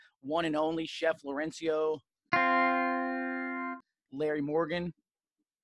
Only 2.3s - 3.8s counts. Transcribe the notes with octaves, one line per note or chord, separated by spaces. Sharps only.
C4 F4